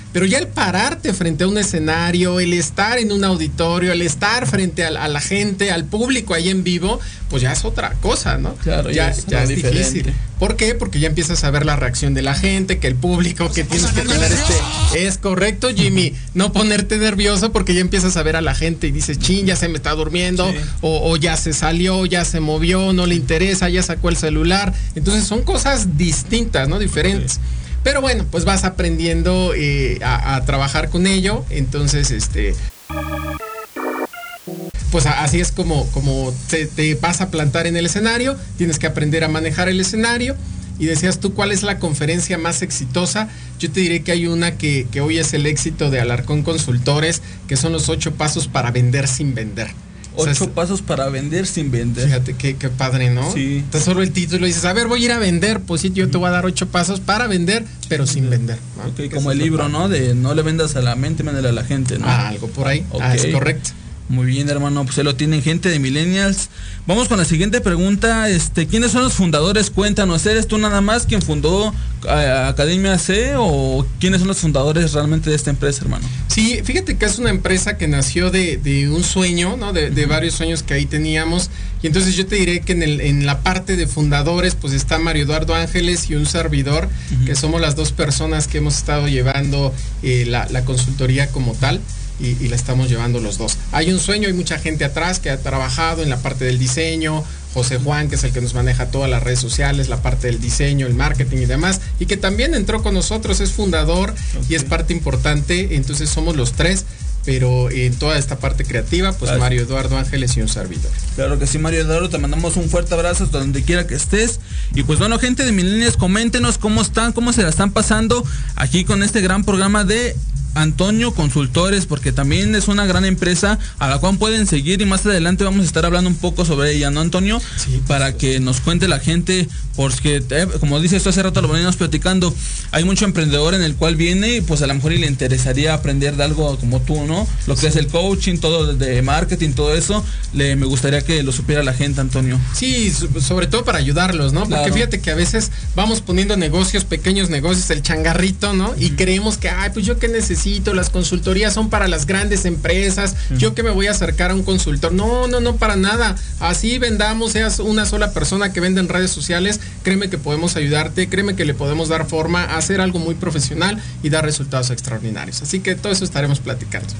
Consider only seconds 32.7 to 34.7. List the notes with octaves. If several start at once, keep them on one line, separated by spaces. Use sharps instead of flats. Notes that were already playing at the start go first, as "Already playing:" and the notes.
D2 D#4 D5 G#5
A4 E5
C4 D#4 F#4 A4 A#4 D5
F5
E3 F#3